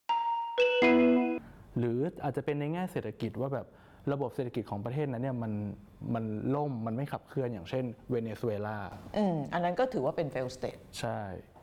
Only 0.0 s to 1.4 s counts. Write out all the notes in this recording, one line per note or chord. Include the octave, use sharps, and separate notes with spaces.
A#5
B4 E7 F#7
B3 E4 C7 D#7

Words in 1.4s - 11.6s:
หรืออาจจะเป็นในแง่เศรษฐกิจว่าแบบระบบเศรษฐกิจของประเทศนั้นเนี่ยมันมันล่มมันไม่ขับเคลื่อนอย่างเช่นเวเนซุเอลา อืมอันนั้นก็ถือว่าเป็น fail state ใช่